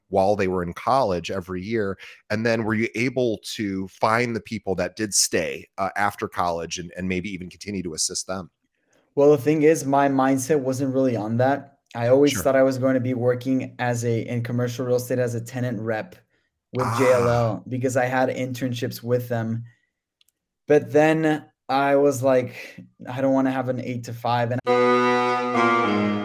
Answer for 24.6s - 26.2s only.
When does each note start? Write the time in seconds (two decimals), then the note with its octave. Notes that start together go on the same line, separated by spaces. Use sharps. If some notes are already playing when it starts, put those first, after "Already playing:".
24.67 B2 B3
25.54 A#2 A#3
25.83 G#2 G#3